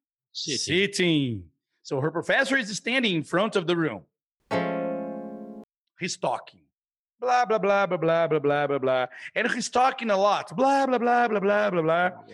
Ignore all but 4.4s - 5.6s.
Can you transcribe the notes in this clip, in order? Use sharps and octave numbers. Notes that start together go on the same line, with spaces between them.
F3 G#3 A3 C#4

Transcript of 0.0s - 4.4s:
Sitting. Sitting. So her professor is standing in front of the room.